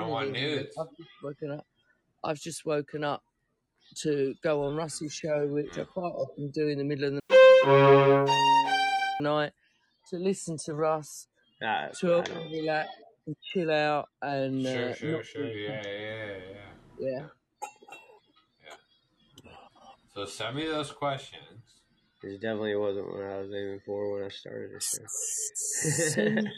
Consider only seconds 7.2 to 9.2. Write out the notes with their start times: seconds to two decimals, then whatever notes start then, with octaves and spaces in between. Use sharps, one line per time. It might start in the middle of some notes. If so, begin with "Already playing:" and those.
7.31 C5
7.67 C#3
8.29 A#5
8.68 G5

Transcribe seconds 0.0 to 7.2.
I morning. don't want nudes. I've just woken up. I've just woken up to go on Russ's show, which I quite often do in the middle of the